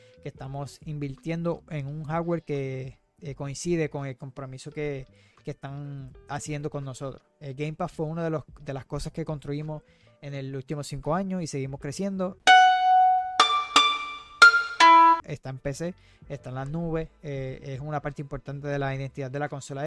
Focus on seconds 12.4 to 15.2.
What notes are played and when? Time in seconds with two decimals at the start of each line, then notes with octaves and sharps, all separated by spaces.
12.47 F#5
13.40 D6
13.76 D6
14.42 F6
14.80 E4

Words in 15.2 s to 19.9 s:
Está en PC, está en las nubes, eh, es una parte importante de la identidad de la consola